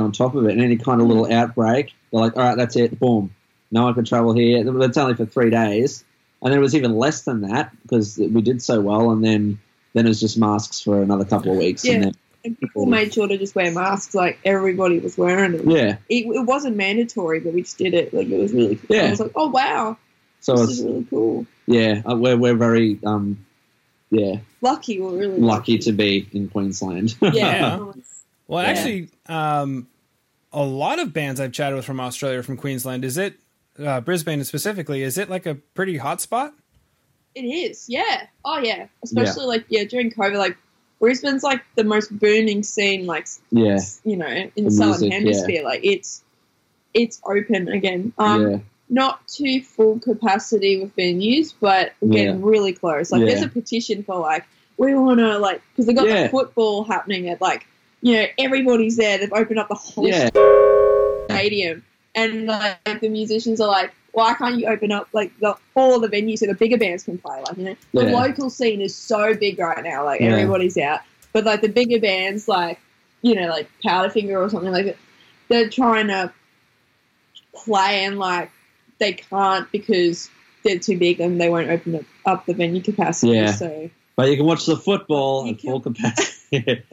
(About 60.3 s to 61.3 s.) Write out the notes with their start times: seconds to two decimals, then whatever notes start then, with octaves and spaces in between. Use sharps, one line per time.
60.35 G#4 C5 C#5 D#5 C#6